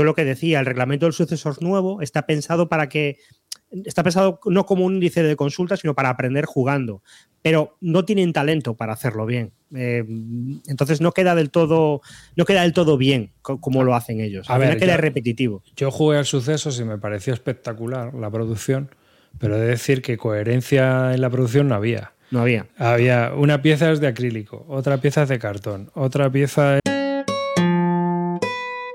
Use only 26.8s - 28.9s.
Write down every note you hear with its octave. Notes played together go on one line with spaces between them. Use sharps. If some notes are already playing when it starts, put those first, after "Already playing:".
C#4
C#5
F3
B4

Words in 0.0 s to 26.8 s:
lo que decía, el reglamento del Successors nuevo está pensado para que está pensado no como un índice de consulta, sino para aprender jugando. Pero no tienen talento para hacerlo bien. Eh, entonces no queda del todo, no queda del todo bien como lo hacen ellos. A, ver, queda repetitivo. Yo jugué al suceso y me pareció espectacular la producción, pero he de decir que coherencia en la producción no había. No había. Había una pieza es de acrílico, otra pieza es de cartón, otra pieza